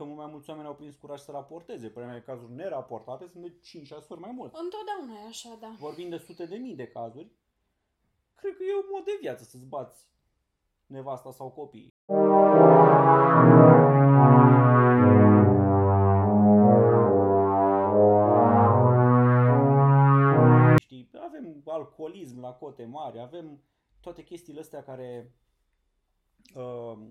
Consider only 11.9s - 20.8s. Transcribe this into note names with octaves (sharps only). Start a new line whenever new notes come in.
D#3 G3
C#3 E3
B2 D#3
C#3
B2
G#2
G2
G#2
A#2
G2
G#2
A#2
B2
C#3
B2 D#3